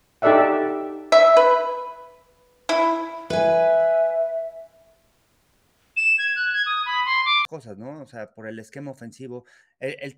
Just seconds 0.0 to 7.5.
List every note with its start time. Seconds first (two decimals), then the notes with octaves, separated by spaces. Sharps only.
0.22 D#4 G4 A4 D5 E5 F#5
1.12 E5
1.37 B4
2.69 E4
3.30 B4 E5 G#5
5.97 E7
6.18 G#6
6.36 F#6
6.53 G#6
6.66 D#6
6.86 B5
7.06 C6
7.26 D6